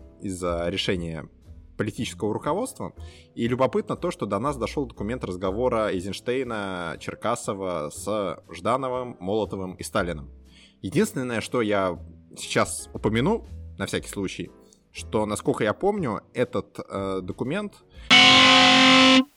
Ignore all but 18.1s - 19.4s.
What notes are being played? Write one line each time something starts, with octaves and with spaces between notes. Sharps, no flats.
C4 F#5